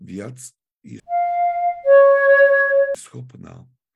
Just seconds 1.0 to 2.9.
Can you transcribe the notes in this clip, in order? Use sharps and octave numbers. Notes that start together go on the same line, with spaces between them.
F5
C#5